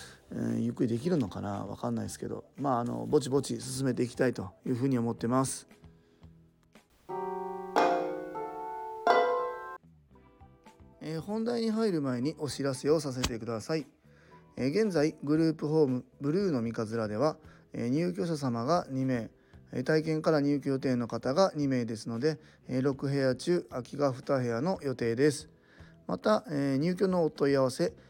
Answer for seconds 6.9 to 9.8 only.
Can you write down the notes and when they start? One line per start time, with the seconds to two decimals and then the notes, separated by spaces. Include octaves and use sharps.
7.09 F#3 G4
7.76 D#3 F3 F#4 F5
8.35 A4
9.07 B4 C5 E5 F5
9.39 E5